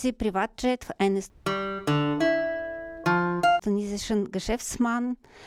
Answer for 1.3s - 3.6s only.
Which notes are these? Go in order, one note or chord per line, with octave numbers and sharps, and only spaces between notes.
G3
D3
E4
F3
F5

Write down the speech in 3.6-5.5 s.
tunesischen Geschäftsmanns,